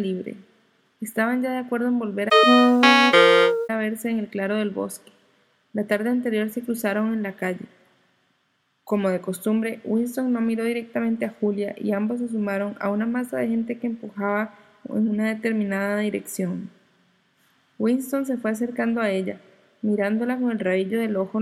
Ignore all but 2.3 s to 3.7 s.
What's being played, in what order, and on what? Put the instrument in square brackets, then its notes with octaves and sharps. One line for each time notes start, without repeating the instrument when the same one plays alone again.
[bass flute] A4 [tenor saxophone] D#5
[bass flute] B3
[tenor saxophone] C#4
[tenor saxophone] F3 [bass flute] A#4